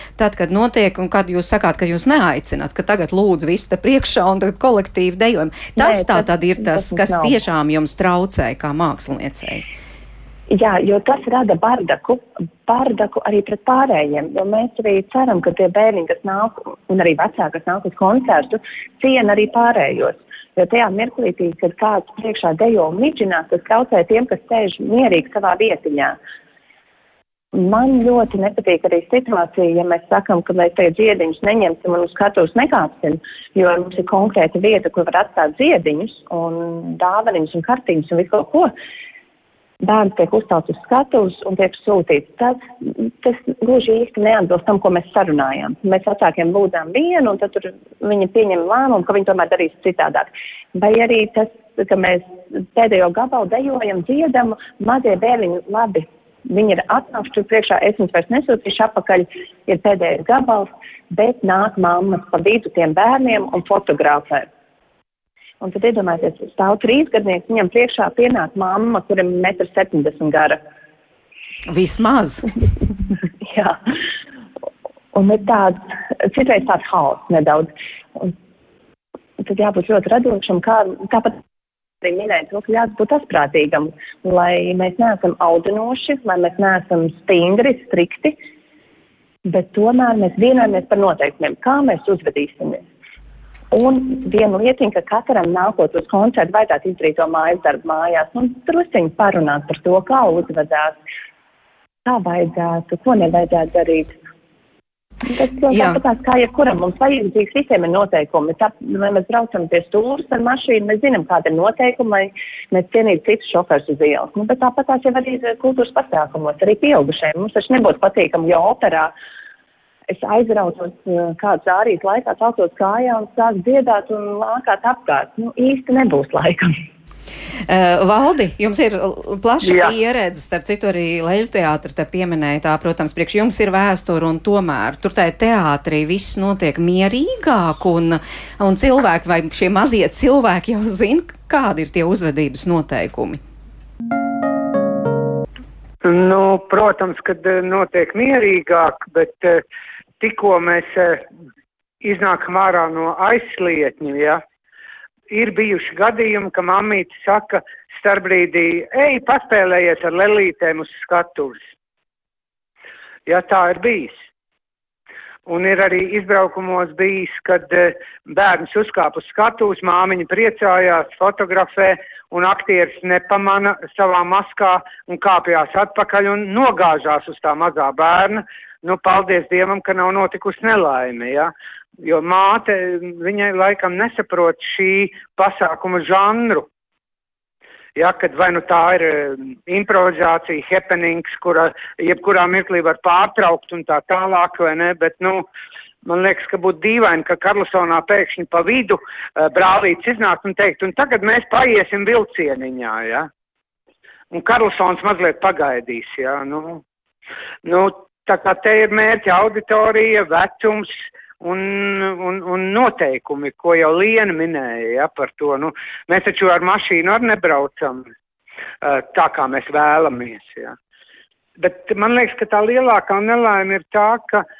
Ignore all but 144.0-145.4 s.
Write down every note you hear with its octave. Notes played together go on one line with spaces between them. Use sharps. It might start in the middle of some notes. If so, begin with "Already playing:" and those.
Already playing: A#3
C#4 F5
C#4 D#5
G#3 C#5
C#3 A#4